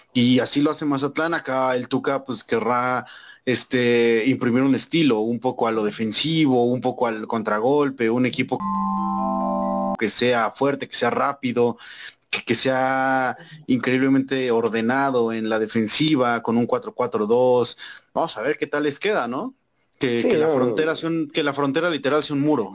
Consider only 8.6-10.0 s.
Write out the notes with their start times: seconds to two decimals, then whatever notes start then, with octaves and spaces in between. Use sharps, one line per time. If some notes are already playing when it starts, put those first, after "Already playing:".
Already playing: G3 A5 C6
8.74 G3 G5 B5
8.96 E4 G5 B5
9.18 B3 E5 G5
9.40 G3 D5 F5
9.62 G3 G5 B5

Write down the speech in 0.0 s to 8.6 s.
Y así lo hace Mazatlán, acá el Tuca pues querrá este, imprimir un estilo, un poco a lo defensivo, un poco al contragolpe, un equipo